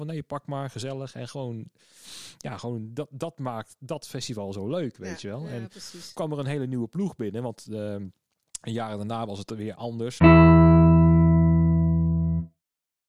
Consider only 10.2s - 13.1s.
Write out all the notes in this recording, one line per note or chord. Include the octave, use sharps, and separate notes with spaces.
E2 E4